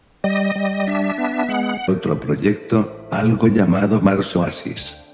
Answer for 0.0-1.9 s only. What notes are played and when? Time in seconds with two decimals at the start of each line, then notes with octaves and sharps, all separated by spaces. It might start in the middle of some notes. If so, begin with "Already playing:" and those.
0.24 G3 D#5
0.56 G3
0.87 D4 E5
1.18 B3
1.49 G#3 F#5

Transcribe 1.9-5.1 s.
otro proyecto, algo llamado Mars Oasis.